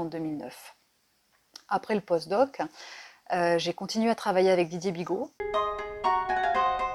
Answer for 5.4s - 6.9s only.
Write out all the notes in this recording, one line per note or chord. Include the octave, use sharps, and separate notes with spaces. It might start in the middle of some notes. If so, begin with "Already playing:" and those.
Already playing: G#4
D#5 C6 D#6
G#4
F#4 A#5 C#6
F#4 G#5
F#5
F5 G#5
C5 D#5 F#5
C5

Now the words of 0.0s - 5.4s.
en 2009. Après le postdoc, euh, j'ai continué à travailler avec Didier Bigot